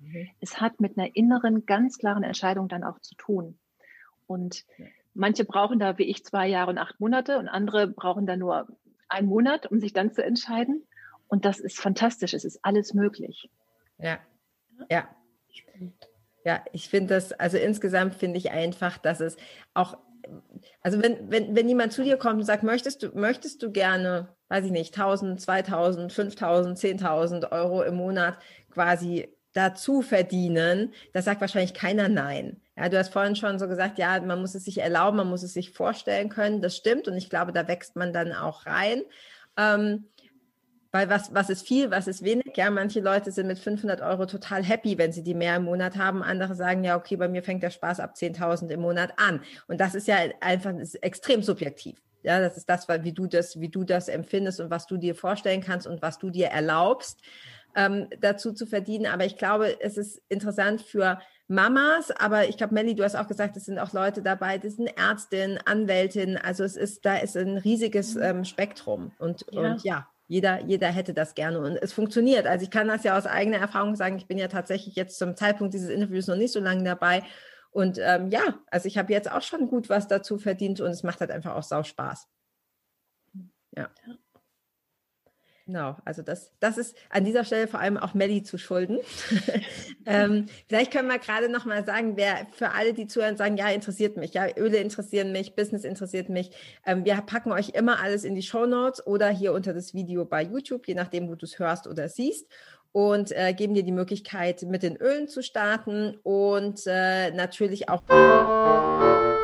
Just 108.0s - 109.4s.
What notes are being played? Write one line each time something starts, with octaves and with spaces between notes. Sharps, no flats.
D#2 C5
A3
A3
D#3
D#2
A#2 A4
A#2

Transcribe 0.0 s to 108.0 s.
Mhm. Es hat mit einer inneren, ganz klaren Entscheidung dann auch zu tun. Und manche brauchen da wie ich zwei Jahre und acht Monate und andere brauchen da nur einen Monat, um sich dann zu entscheiden. Und das ist fantastisch. Es ist alles möglich. Ja, ja. Ja, ich finde das, also insgesamt finde ich einfach, dass es auch, also wenn, wenn, wenn jemand zu dir kommt und sagt, möchtest du, möchtest du gerne, weiß ich nicht, 1000, 2000, 5000, 10.000 Euro im Monat quasi dazu verdienen, das sagt wahrscheinlich keiner Nein. Ja, du hast vorhin schon so gesagt, ja, man muss es sich erlauben, man muss es sich vorstellen können. Das stimmt und ich glaube, da wächst man dann auch rein. Ähm, weil was, was ist viel, was ist wenig? Ja, manche Leute sind mit 500 Euro total happy, wenn sie die mehr im Monat haben. Andere sagen, ja, okay, bei mir fängt der Spaß ab 10.000 im Monat an. Und das ist ja einfach ist extrem subjektiv. Ja, das ist das, wie du das, wie du das empfindest und was du dir vorstellen kannst und was du dir erlaubst ähm, dazu zu verdienen. Aber ich glaube, es ist interessant für Mamas, aber ich glaube, Melly, du hast auch gesagt, es sind auch Leute dabei, das sind Ärztinnen, Anwältinnen, also es ist, da ist ein riesiges mhm. ähm, Spektrum und ja. und ja, jeder, jeder hätte das gerne und es funktioniert. Also ich kann das ja aus eigener Erfahrung sagen, ich bin ja tatsächlich jetzt zum Zeitpunkt dieses Interviews noch nicht so lange dabei und ähm, ja, also ich habe jetzt auch schon gut was dazu verdient und es macht halt einfach auch sau Spaß. Ja. ja. Genau, also das, das ist an dieser Stelle vor allem auch Melly zu schulden. ähm, vielleicht können wir gerade noch mal sagen, wer für alle, die zuhören, sagen, ja, interessiert mich, ja, Öle interessieren mich, Business interessiert mich. Ähm, wir packen euch immer alles in die Show Notes oder hier unter das Video bei YouTube, je nachdem, wo du es hörst oder siehst und äh, geben dir die Möglichkeit, mit den Ölen zu starten und äh, natürlich auch